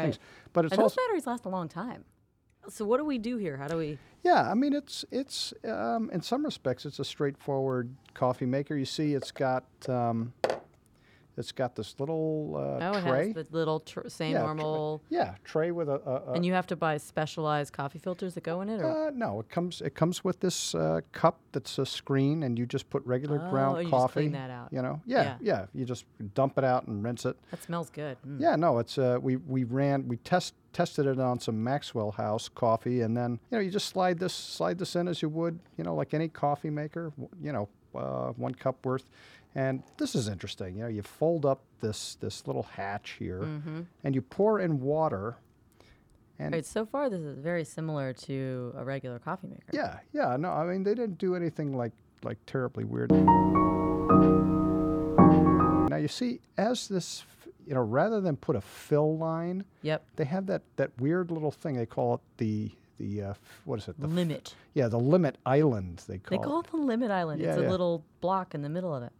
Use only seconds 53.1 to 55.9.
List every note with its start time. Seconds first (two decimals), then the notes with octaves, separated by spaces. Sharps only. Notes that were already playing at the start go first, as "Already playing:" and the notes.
Already playing: F#2 D#3
53.28 A#5
53.55 C#6
54.09 F#2 D#3 D#6
55.18 F2 C#6
55.21 D#3
55.46 C#6
55.60 D#6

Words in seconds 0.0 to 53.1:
things, but it's And those also batteries last a long time. So what do we do here? How do we? Yeah, I mean it's it's um, in some respects it's a straightforward coffee maker. You see, it's got um, it's got this little uh, Oh, tray. has the little tr- same yeah, tr- normal. yeah, tray with a. a, a and you have to buy specialized coffee filters that go in it, or uh, no, it comes it comes with this uh, cup that's a screen, and you just put regular Oh, ground you coffee. clean that out. You know, yeah, yeah, You just dump it out and rinse it. that smells good. Mm. Yeah, no, it's uh, we we ran we test tested it on some Maxwell House coffee, and then you know you just slide this slide this in as you would you know like any coffee maker, you know, uh, one cup worth. And this is interesting. You know, you fold up this this little hatch here, mm-hmm. and you pour in water. And Right, so far this is very similar to a regular coffee maker. yeah, yeah, no, I mean they didn't do anything like like terribly weird.